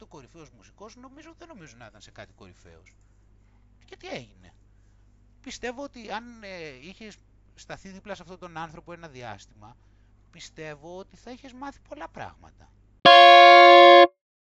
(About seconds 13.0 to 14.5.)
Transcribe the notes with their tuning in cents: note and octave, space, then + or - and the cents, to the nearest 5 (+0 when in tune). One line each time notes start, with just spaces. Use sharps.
F4 +0 C#5 +0